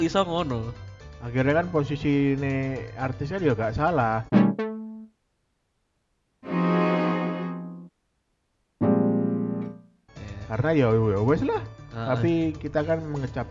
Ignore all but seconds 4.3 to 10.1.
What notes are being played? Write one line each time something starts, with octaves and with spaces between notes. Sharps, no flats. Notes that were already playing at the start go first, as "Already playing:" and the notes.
B2 D#3 G3 A3 C#4
A3
F3 B3 C4 D#4 F#4 G#4
A#2 F3 G3 G#3 C4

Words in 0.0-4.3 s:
iso ngono. Akhirnya kan posisi ini artis kan ya gak salah.